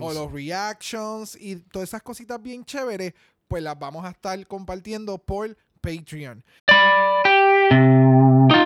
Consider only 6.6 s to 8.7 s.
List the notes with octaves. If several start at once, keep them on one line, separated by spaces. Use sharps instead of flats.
D5 B5
G4
C3
D#4 F4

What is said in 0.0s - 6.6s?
O los reactions y todas esas cositas bien chéveres, pues las vamos a estar compartiendo por Patreon.